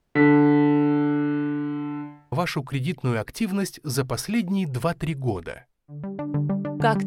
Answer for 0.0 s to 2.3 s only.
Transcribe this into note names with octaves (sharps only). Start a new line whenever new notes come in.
D3 B6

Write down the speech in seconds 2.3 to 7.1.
вашу кредитную активность за последние 2-3 года. Как